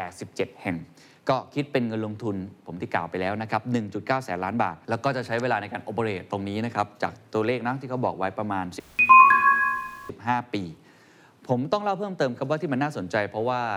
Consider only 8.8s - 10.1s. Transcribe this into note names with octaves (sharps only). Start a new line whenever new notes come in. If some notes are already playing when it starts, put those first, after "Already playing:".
D#7
C6
C#6
G#6